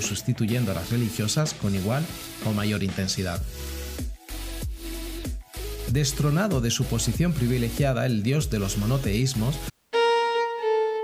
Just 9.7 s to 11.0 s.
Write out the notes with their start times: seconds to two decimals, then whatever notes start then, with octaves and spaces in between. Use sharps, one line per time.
9.93 A#4
10.59 A4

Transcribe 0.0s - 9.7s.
sustituyendo a las religiosas con igual o mayor intensidad. Destronado de su posición privilegiada, el dios de los monoteísmos,